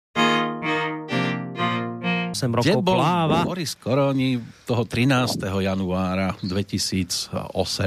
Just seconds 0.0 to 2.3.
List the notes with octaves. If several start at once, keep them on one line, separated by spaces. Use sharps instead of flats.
D#3 A#3 F4 G#4 D#5
D#3 A#3 D#4
C3 F3 A#3 D4 G4
A#2 F3 A#3 F4
F3 A#3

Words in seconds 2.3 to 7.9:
8 Kde rokov bol pláva. Boris Koroni toho 13. januára 2008?